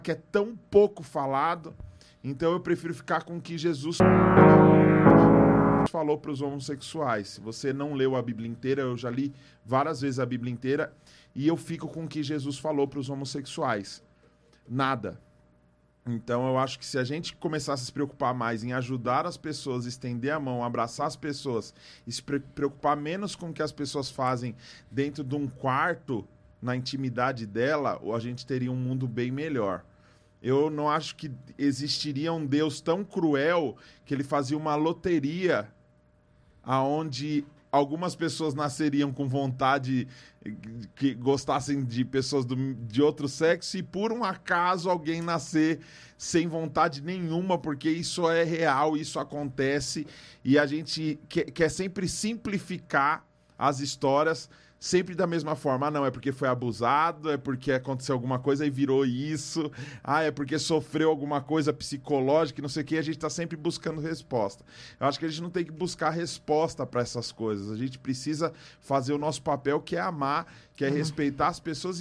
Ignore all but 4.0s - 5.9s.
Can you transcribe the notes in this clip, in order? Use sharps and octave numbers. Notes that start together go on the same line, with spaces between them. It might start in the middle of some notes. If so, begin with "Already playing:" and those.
Already playing: A1 A2 F#3
G#2 D#3 F#3
B1 A2 E3 G#3 C#4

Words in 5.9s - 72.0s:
falou para os homossexuais. Se você não leu a Bíblia inteira, eu já li várias vezes a Bíblia inteira, e eu fico com o que Jesus falou para os homossexuais. Nada. Então eu acho que se a gente começasse a se preocupar mais em ajudar as pessoas, estender a mão, abraçar as pessoas e se pre- preocupar menos com o que as pessoas fazem dentro de um quarto, na intimidade dela, a gente teria um mundo bem melhor. Eu não acho que existiria um Deus tão cruel que ele fazia uma loteria aonde algumas pessoas nasceriam com vontade que gostassem de pessoas do- de outro sexo e por um acaso alguém nascer sem vontade nenhuma, porque isso é real, isso acontece. E a gente quer, quer sempre simplificar as histórias sempre da mesma forma. Ah, não, é porque foi abusado, é porque aconteceu alguma coisa e virou isso. Ah, é porque sofreu alguma coisa psicológica, e não sei o que. A gente está sempre buscando resposta. Eu acho que a gente não tem que buscar resposta para essas coisas. A gente precisa fazer o nosso papel, que é amar, que é respeitar as pessoas